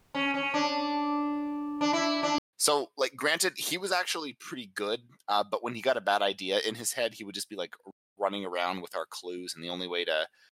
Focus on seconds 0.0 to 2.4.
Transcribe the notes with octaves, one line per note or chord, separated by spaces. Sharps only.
C#4
C#4
D4
D4
E4
D4